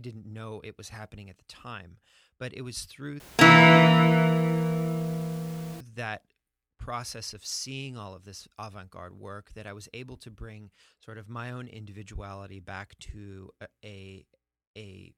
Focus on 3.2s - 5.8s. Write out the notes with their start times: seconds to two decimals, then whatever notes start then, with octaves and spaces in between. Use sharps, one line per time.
3.39 E3 A#3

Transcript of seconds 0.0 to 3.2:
didn't know it was happening at the time, but it was through